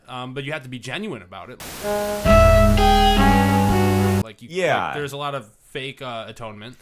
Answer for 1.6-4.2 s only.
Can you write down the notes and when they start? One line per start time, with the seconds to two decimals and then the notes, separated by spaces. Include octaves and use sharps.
1.82 G#3
2.25 D#1 D#2 G#2 G#3 E5
2.78 G#4 G5
3.17 G2 C#4
3.69 D4 F#4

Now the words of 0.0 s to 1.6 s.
Um, but you have to be genuine about it.